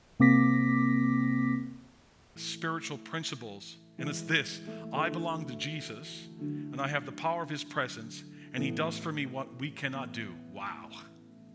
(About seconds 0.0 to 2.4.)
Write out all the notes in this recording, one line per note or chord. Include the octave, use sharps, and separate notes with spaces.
C3 A#3 C4 D6 A#6 B6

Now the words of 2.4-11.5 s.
spiritual principles. And it's this I belong to Jesus, and I have the power of his presence, and he does for me what we cannot do. Wow.